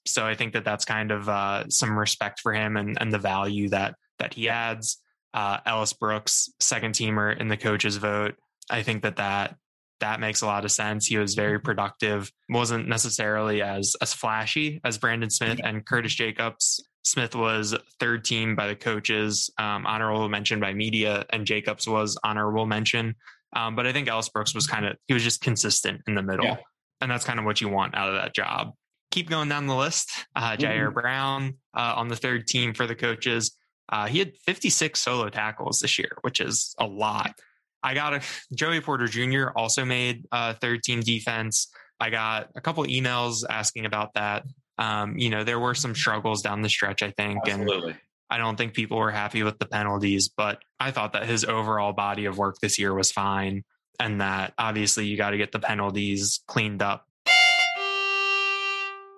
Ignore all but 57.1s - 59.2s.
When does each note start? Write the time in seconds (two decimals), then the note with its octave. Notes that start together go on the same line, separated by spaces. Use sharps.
57.26 F5 F#5
57.77 G4